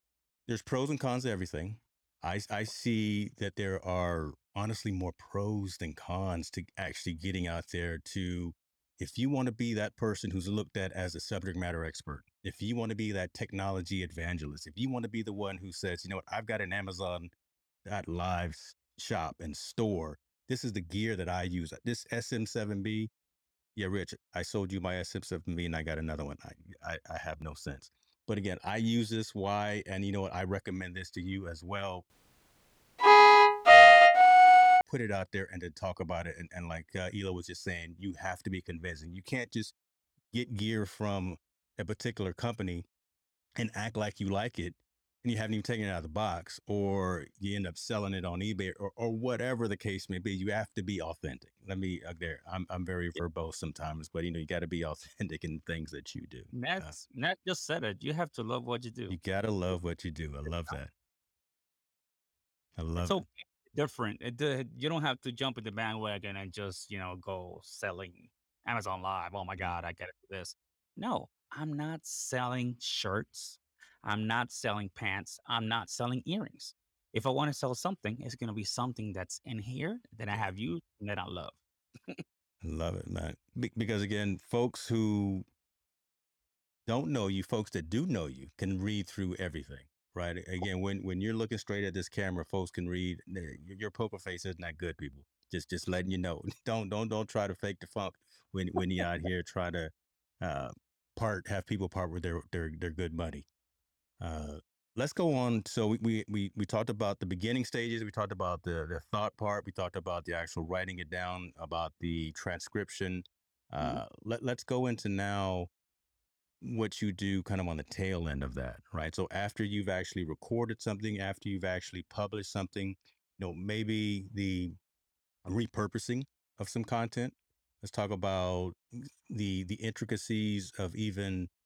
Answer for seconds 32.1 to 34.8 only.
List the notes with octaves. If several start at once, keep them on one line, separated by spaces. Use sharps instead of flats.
G#4 B5
D#5 F5
F#5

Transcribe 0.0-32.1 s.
there's pros and cons to everything. I I see that there are honestly more pros than cons to actually getting out there to if you want to be that person who's looked at as a subject matter expert, if you want to be that technology evangelist, if you want to be the one who says, you know what, I've got an Amazon that live s- shop and store. This is the gear that I use. This SM7B, yeah, Rich, I sold you my SM7B and I got another one. I, I, I have no sense. But again, I use this. Why? And you know what? I recommend this to you as well.